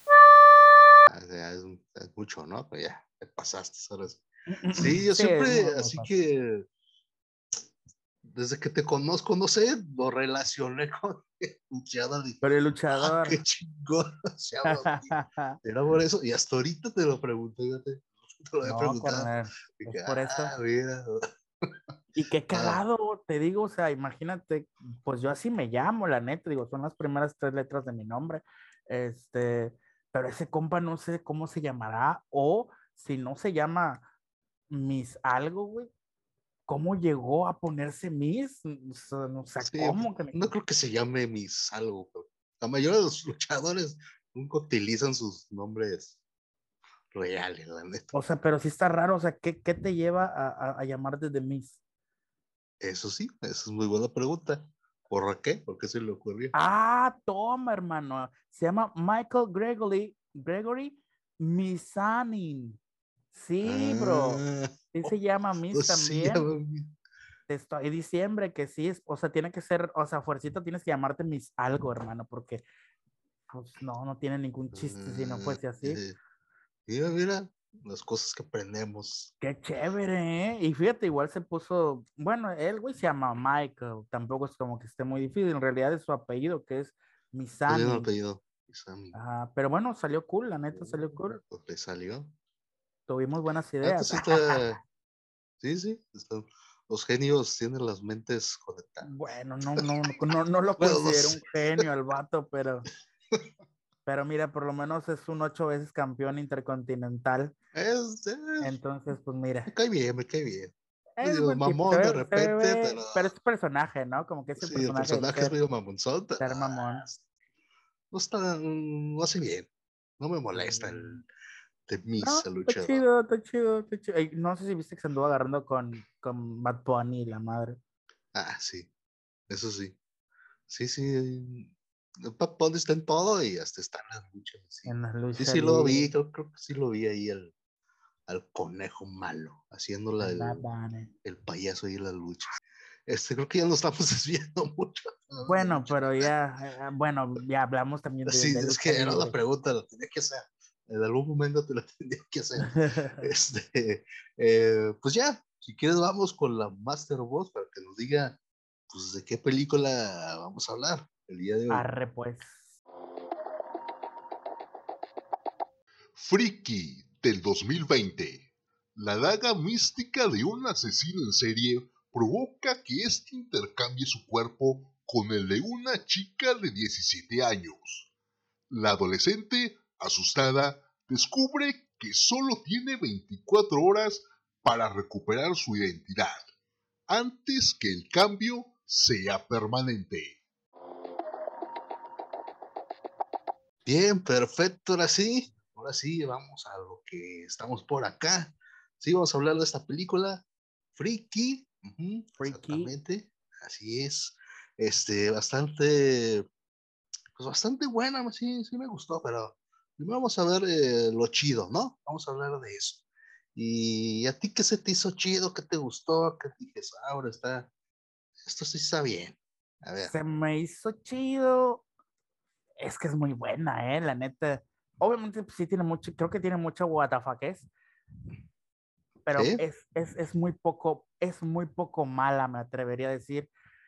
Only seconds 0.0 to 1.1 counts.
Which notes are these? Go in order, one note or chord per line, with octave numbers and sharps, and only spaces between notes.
D5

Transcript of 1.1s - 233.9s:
Ah, ya, es, es mucho, ¿no? Pero ya, te pasaste, ahora sí. Sí, yo Sí, siempre, así que desde que te conozco, no sé, lo relacioné con el luchador. Pero el ah, luchador. qué chingón se habla así". Era por eso, y hasta ahorita te lo pregunté, no Te lo había No, preguntado. carnal, Dije, es por eso. "Ah, mira". Y qué cagado, te digo, o sea, imagínate, pues yo así me llamo, la neta, digo, son las primeras tres letras de mi nombre, este, pero ese compa no sé cómo se llamará, o si no se llama Miss algo, güey, ¿cómo llegó a ponerse Miss? O sea, no Sí, cómo No creo que se llame Miss algo, pero la mayoría de los luchadores nunca utilizan sus nombres reales, la neta. O sea, pero sí está raro, o sea, ¿qué, qué te lleva a, a, a llamarte de Miss? Eso sí, esa es muy buena pregunta. ¿Por qué? ¿Por qué se le ocurrió? Ah, toma, hermano. Se llama Michael Gregory, Gregory Misanin. Sí, bro. Ah, Sí se llama Miss sí, también. Te Estoy diciembre que sí es, o sea, tiene que ser, o sea, fuercita tienes que llamarte Miss algo, hermano, porque pues no, no tiene ningún chiste si no fuese así. Eh, Mira, mira, las cosas que aprendemos. Qué chévere, ¿eh? Y fíjate, igual se puso, bueno, él, güey, se llama Michael, tampoco es como que esté muy difícil, en realidad es su apellido, que es Misani. el apellido, Misani. Ajá, pero bueno, salió cool, la neta salió cool. Pues le salió. Tuvimos buenas ideas. Sí, está... sí, sí, los genios tienen las mentes conectadas. Bueno, no, no, no, no lo considero un genio el vato, pero... Pero mira, por lo menos es un ocho veces campeón intercontinental. Es, Entonces, pues mira. Me cae bien, me cae bien. Es mamón de repente, pero... pero... es personaje, ¿no? Como que ese sí, personaje. el personaje es medio mamonzón. Ser mamón. No está, no hace bien. No me molesta el de mis no, luchador. Está chido, está chido, está chido. no sé si viste que se anduvo agarrando con, con Bad Bunny, la madre. Ah, sí. Eso sí. Sí, sí. Bad Bunny está en todo y hasta está en las luchas. Sí, en las luchas sí, sí lo vi, creo, creo, que sí lo vi ahí al, al conejo malo, haciéndola el, el, payaso ahí en las luchas. Este, creo que ya nos estamos desviando mucho. Bueno, pero ya, eh, bueno, ya hablamos también de. Sí, de es que era la pregunta, lo tenía que hacer. En algún momento te lo tendría que hacer. este, eh, pues ya, si quieres, vamos con la Master Boss para que nos diga, pues, de qué película vamos a hablar el día de hoy. Arre, pues. Friki del 2020. La daga mística de un asesino en serie provoca que éste intercambie su cuerpo con el de una chica de 17 años. La adolescente, asustada, descubre que solo tiene 24 horas para recuperar su identidad, antes que el cambio sea permanente. Bien, perfecto, ahora sí, ahora sí, vamos a lo que estamos por acá. Sí, vamos a hablar de esta película, Freaky. Freaky. Exactamente, así es. Este, bastante, pues bastante buena, sí, sí me gustó, pero primero vamos a ver eh, lo chido, ¿no? Vamos a hablar de eso. ¿Y a ti qué se te hizo chido? ¿Qué te gustó? ¿Qué dices? Ah, ahora está, esto sí está bien. A ver. Se me hizo chido es que es muy buena, ¿eh? La neta. Obviamente pues, sí tiene mucho, creo que tiene mucho es pero es, es, es, muy poco, es muy poco mala, me atrevería a decir.